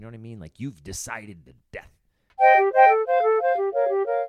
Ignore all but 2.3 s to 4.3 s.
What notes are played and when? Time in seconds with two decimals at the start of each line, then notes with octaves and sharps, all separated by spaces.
2.40 C5 D#5 G5
2.56 G4
2.72 C5 D#5 G5
2.89 A4
3.06 C5 F5
3.22 A4
3.39 C5 F5
3.56 G4
3.73 A#4 C#5 F5
3.89 G4
4.06 A#4 C#5 F5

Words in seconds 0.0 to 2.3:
know what I mean? Like you've decided that death